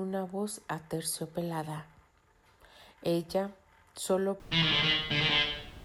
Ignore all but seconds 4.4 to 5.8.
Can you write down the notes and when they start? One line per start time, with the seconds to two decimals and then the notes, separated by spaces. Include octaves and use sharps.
4.52 E3
4.62 D#3
4.71 D3
4.82 D#3
5.11 D3
5.21 D#3
5.30 D3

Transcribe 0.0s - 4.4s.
una voz aterciopelada. Ella solo